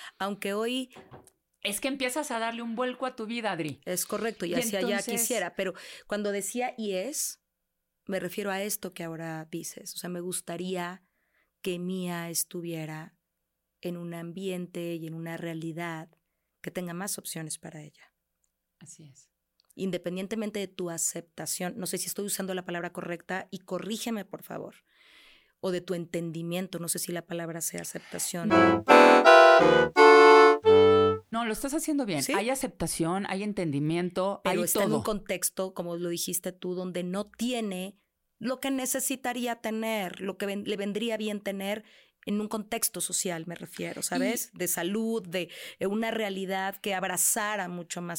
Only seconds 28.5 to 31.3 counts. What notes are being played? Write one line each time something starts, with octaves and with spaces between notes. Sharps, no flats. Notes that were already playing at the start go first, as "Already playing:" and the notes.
F2 G#2 F#3 E4
G#3 B3 C4 D4 E4 F#4
F4 G4 A#4 B4 E5
D#2 F3 B4
D4 F4 F#4 A4
G2 A4